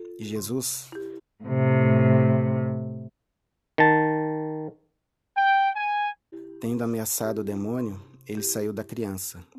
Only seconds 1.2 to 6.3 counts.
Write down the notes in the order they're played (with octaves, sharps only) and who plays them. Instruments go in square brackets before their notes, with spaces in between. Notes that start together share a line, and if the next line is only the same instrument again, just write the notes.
[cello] A2 C3
[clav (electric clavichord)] D#3 A5
[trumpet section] G5
G#5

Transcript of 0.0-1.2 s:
E Jesus,